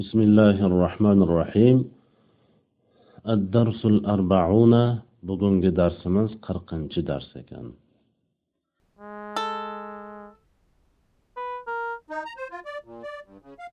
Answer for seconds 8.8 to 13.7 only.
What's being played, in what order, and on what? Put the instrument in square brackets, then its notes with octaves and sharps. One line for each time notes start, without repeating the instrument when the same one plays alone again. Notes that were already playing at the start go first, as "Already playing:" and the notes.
[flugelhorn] G#3
[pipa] A4
[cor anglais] B4
A#4
[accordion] D#4
A#5
C5
F4
D5
A#2
D5
G2
C#3
F5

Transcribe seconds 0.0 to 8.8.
بسم الله الرحمن الرحيم الدرس الأربعون bugungi darsimiz qirqinchi dars ekan